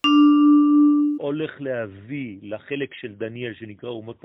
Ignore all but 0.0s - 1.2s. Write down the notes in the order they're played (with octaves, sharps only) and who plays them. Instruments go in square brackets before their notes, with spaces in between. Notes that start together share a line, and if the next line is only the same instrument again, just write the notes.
[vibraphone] D4